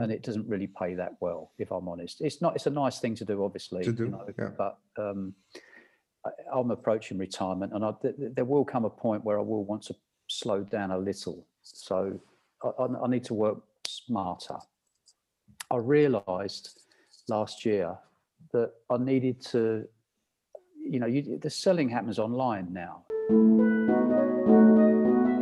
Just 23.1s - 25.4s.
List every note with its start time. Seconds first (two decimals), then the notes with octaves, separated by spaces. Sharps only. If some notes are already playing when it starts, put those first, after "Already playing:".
Already playing: A4
23.29 A3 E4
23.59 B4
23.88 B3 D#4 F#4
24.10 D#5
24.17 C#5
24.46 A3 D#4 F#4
24.76 D#5
25.05 B3 F#4
25.25 E5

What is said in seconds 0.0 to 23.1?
and it doesn't really pay that well. If I'm honest, it's not. It's a nice thing to do, obviously. To do, you know, yeah. but um, I, I'm approaching retirement, and I, th- th- there will come a point where I will want to slow down a little. So I, I, need to work smarter. I realised last year that I needed to, you know, you, the selling happens online now.